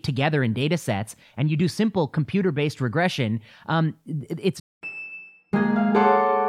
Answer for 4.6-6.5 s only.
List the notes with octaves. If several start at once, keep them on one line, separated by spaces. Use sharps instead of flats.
E7
G#3 A#3 G#4
F5
G#4 A4 C#5 F#5 C6 D6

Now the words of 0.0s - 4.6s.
together in data sets and you do simple computer based regression. Um, it's